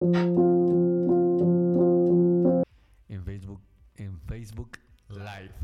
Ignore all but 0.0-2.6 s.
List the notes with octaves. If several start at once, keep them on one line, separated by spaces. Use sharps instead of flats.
F3
C4 F4
F3
C4 F4
F3
C4 F4
F3
C4 F4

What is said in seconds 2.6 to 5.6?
en Facebook, en Facebook Live.